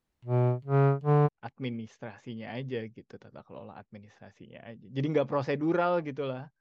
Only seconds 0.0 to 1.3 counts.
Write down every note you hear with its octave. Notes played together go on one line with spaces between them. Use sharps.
B2
C#3
D3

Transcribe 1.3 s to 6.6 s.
administrasinya aja gitu, tata kelola administrasinya aja. Jadi nggak prosedural gitulah